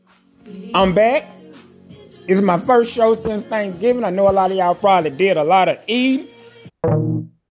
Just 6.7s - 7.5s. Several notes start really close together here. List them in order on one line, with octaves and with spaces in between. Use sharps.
E3 A#2 D#3